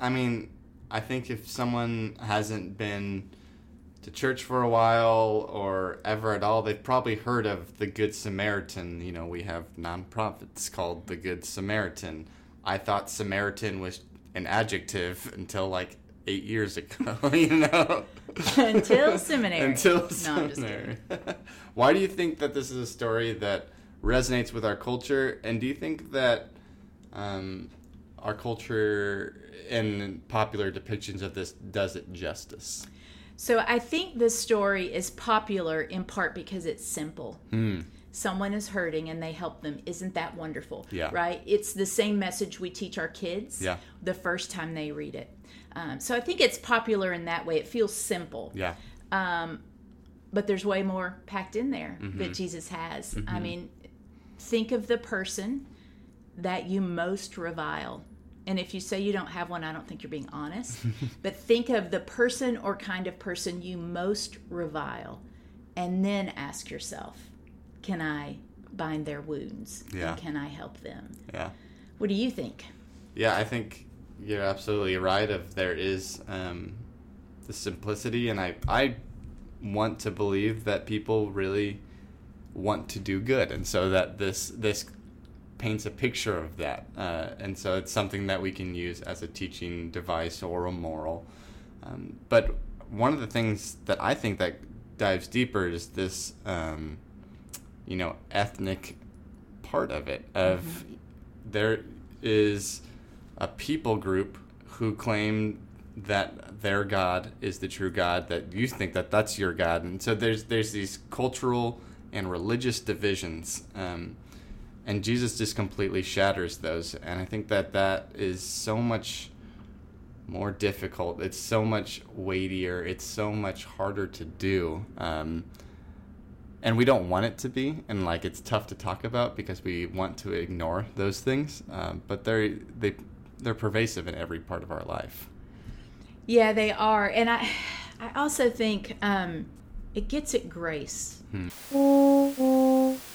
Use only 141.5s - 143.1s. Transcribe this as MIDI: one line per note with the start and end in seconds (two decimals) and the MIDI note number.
141.73 142.28 61
142.39 142.92 60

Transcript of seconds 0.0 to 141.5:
I mean, I think if someone hasn't been to church for a while or ever at all, they've probably heard of the Good Samaritan. You know, we have nonprofits called the Good Samaritan. I thought Samaritan was an adjective until like eight years ago, you know? Until seminary. Until seminary. No, Why do you think that this is a story that resonates with our culture? And do you think that um, our culture and popular depictions of this does it justice? So I think this story is popular in part because it's simple. Hmm someone is hurting and they help them isn't that wonderful yeah. right it's the same message we teach our kids yeah. the first time they read it um, so i think it's popular in that way it feels simple yeah um, but there's way more packed in there mm-hmm. that jesus has mm-hmm. i mean think of the person that you most revile and if you say you don't have one, I don't think you're being honest. but think of the person or kind of person you most revile, and then ask yourself, can I bind their wounds? Yeah. And can I help them? Yeah. What do you think? Yeah, I think you're absolutely right. Of there is um, the simplicity, and I I want to believe that people really want to do good, and so that this this paints a picture of that, uh, and so it's something that we can use as a teaching device or a moral. Um, but one of the things that I think that dives deeper is this um, you know ethnic part of it of mm-hmm. there is a people group who claim that their god is the true god that you think that that's your god and so there's there's these cultural and religious divisions um, and jesus just completely shatters those. And i think that that is so much more difficult. It's so much weightier. It's so much harder to do. Um, and we don't want it to be. And like it's tough to talk about because we want to ignore those things. Um, but they're they they're pervasive in every part of our life. Yeah they are. And i i also think um, it gets at grace hmm.